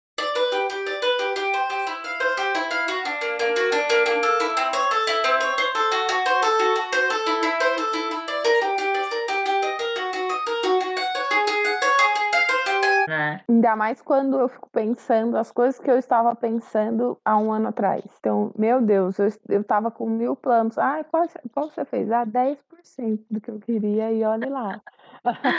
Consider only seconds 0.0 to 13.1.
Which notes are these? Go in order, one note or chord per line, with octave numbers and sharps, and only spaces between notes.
D5
B4
G4
G4
D5
B4
G4
G4
C5
G4
E4
F5
C5
G4
E4
F5
F#4
D4
A#3
A#3
F#4
D4
A#3
A#3
A4
E4
C4
C#5
A4
E4
C4
C#5
C5
A4
F#4
F#4
C5
A4
F#4
F#4
C5
A4
E4
E4
C5
A4
E4
E4
D5
A#4
G4
G4
D5
A#4
G4
G4
D#5
A#4
F#4
F#4
D#5
A#4
F#4
F#4
F#5
C#5
G#4
G#4
F#5
C#5
G#4
G#4
F5
C5
G4
G#5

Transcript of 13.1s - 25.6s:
né? Ainda mais quando eu fico pensando as coisas que eu estava pensando há um ano atrás. Então, meu Deus, eu, eu tava com mil planos. Ah, qual, qual você fez? Ah, 10% do que eu queria e olha lá.